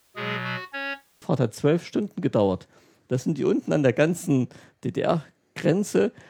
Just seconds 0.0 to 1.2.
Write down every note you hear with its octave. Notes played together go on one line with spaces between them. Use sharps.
B2 F#3 G#3 G#4
F#4
C#4 C#5